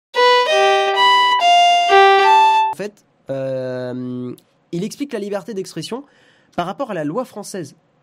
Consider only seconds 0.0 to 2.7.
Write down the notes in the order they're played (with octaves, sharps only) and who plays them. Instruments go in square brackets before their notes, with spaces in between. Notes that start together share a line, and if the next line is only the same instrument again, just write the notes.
[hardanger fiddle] B4
G4 D#5
B5
F5
G4
A5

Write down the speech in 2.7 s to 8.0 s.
fait, euh, il explique la liberté d'expression par rapport à la loi française.